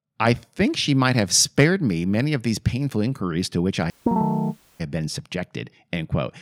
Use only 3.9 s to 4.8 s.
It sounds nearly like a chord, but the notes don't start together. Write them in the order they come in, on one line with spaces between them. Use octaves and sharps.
A#3 F#3 A3 D#3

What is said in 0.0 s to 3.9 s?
I think she might have spared me many of these painful inquiries to which I